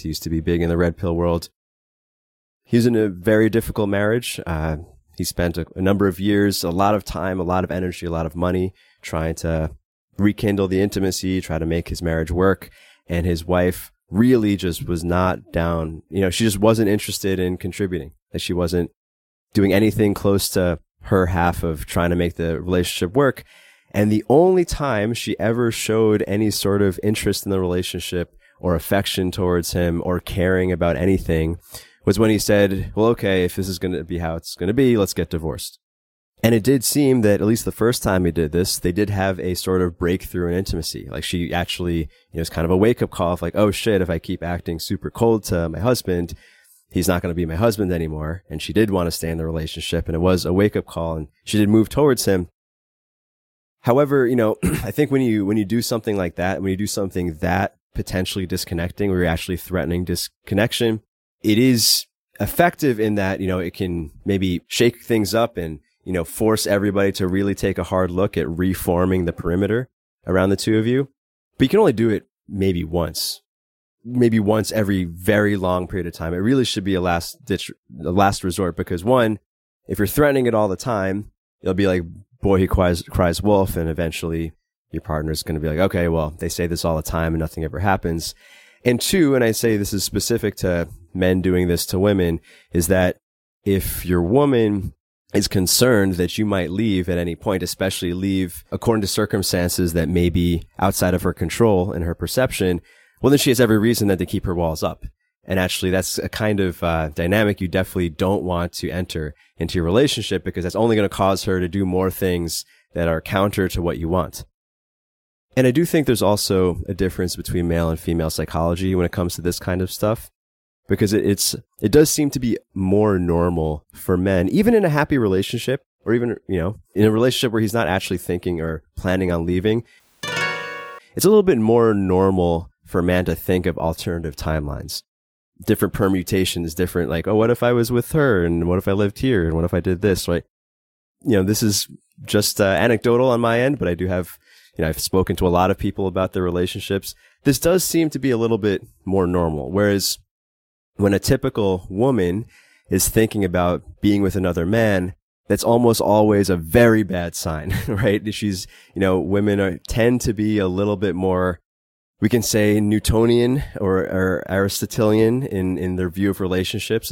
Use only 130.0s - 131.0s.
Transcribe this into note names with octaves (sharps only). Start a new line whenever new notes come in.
F#4 A#4 B4 C#5 D5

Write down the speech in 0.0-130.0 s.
He used to be big in the red pill world. He was in a very difficult marriage. Uh, he spent a, a number of years, a lot of time, a lot of energy, a lot of money trying to rekindle the intimacy, try to make his marriage work. And his wife really just was not down. You know, she just wasn't interested in contributing. That she wasn't doing anything close to her half of trying to make the relationship work. And the only time she ever showed any sort of interest in the relationship or affection towards him or caring about anything was when he said, well, okay, if this is going to be how it's going to be, let's get divorced. And it did seem that at least the first time he did this, they did have a sort of breakthrough in intimacy. Like she actually, you know, it's kind of a wake up call of like, oh shit, if I keep acting super cold to my husband, he's not going to be my husband anymore. And she did want to stay in the relationship and it was a wake up call and she did move towards him. However, you know, I think when you, when you do something like that, when you do something that potentially disconnecting, where you're actually threatening disconnection, it is effective in that, you know, it can maybe shake things up and, you know, force everybody to really take a hard look at reforming the perimeter around the two of you. But you can only do it maybe once, maybe once every very long period of time. It really should be a last ditch, a last resort because one, if you're threatening it all the time, it'll be like boy he cries, cries wolf. And eventually your partner's going to be like, okay, well, they say this all the time and nothing ever happens. And two, and I say this is specific to men doing this to women, is that if your woman is concerned that you might leave at any point, especially leave according to circumstances that may be outside of her control and her perception, well, then she has every reason then to keep her walls up. And actually, that's a kind of uh, dynamic you definitely don't want to enter into your relationship because that's only going to cause her to do more things that are counter to what you want. And I do think there's also a difference between male and female psychology when it comes to this kind of stuff because it, it's it does seem to be more normal for men, even in a happy relationship, or even you know in a relationship where he's not actually thinking or planning on leaving.